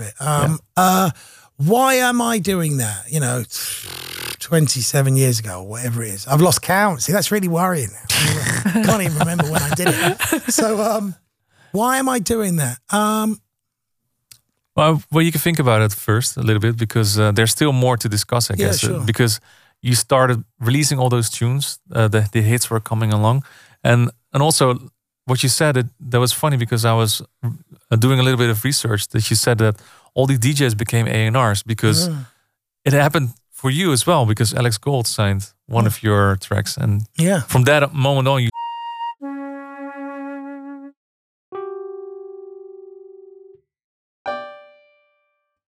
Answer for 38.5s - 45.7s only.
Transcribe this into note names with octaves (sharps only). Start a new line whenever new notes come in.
A#5
C#4
F#4 G4
D5 G5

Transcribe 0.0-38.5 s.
it. Um, yeah. uh, why am I doing that? You know. 27 years ago, or whatever it is. I've lost count. See, that's really worrying. I can't even remember when I did it. So, um, why am I doing that? Um, well, well, you can think about it first a little bit because uh, there's still more to discuss, I yeah, guess. Uh, sure. Because you started releasing all those tunes, uh, the, the hits were coming along. And, and also, what you said, it, that was funny because I was uh, doing a little bit of research that you said that all the DJs became A&Rs because. Mm. It happened for you as well because Alex Gold signed one of your tracks and yeah, from that moment on you